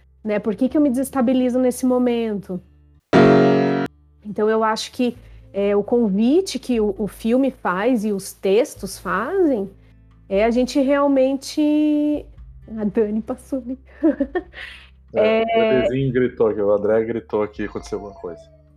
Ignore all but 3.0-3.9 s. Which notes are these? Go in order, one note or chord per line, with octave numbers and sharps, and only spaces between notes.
C#3 F#3 A#3 E4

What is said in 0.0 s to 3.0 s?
né? Por que, que eu me desestabilizo nesse momento?